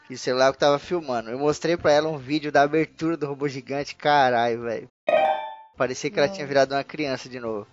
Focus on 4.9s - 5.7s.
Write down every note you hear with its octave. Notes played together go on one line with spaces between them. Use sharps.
D#5
G5
A5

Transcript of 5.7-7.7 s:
Parecia que ela Nossa. tinha virado uma criança de novo.